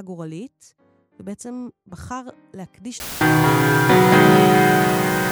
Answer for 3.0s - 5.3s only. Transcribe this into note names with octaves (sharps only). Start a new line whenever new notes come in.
B2 D#3
C#3
F#3 B3
D#3 G#3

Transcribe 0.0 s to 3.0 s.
גורלית, ובעצם בחר להקדיש